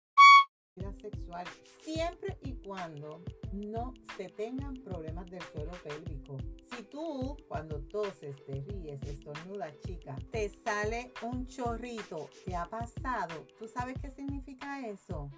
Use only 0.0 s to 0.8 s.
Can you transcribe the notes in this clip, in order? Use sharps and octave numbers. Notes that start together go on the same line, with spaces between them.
C#6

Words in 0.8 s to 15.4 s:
vida sexual, siempre y cuando no se tengan problemas del suelo pélvico. Si tú, cuando toses, te ríes, estornudas, chica, te sale un chorrito que ha pasado, ¿tú sabes qué significa eso?